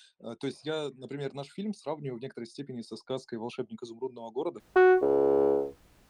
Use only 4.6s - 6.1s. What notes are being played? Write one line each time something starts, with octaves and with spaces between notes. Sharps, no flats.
F#4
C#2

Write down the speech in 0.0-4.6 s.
То есть я, например, наш фильм сравниваю в некоторой степени со сказкой «Волшебник изумрудного города».